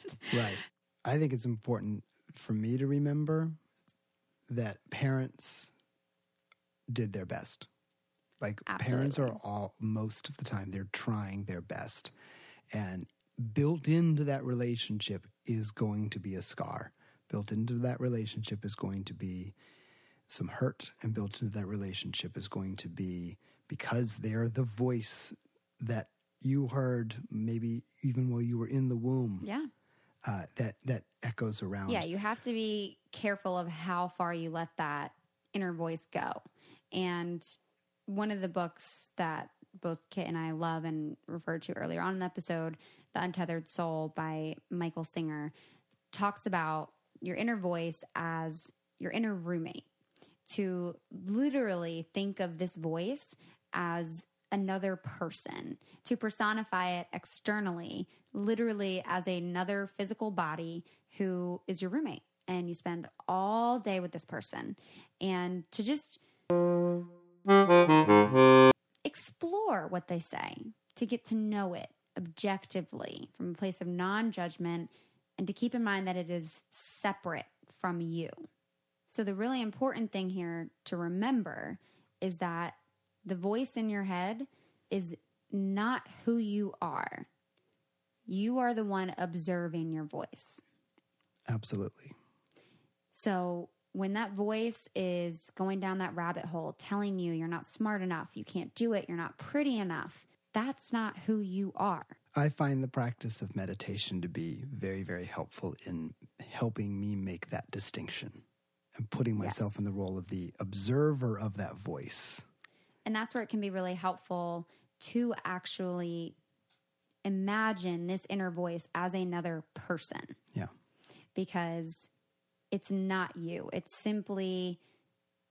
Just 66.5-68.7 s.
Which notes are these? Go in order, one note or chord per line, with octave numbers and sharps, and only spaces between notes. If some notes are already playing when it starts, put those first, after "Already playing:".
Already playing: F3
G3
F3
D#3
G#2
C3